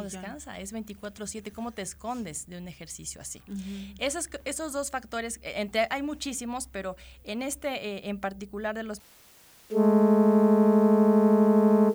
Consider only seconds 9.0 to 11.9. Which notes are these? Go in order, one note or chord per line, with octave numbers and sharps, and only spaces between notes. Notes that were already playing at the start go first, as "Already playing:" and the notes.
G#3 A3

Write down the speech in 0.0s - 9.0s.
descansa, es 24/7. ¿Cómo te escondes de un ejercicio así? esos, esos dos factores, hay muchísimos, pero en este en particular de los